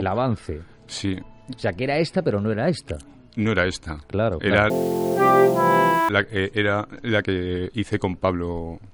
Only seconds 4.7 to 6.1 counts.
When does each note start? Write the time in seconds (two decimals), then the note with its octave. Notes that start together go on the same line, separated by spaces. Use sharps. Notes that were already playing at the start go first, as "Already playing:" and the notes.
Already playing: F2 C3 F3 A3
5.17 C2 C3 F3 G3 A3 G4
5.56 E3 E4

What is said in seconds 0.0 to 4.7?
El avance. Sí, O sea, que era esta, pero no era esta. no era esta. Claro, Era, claro.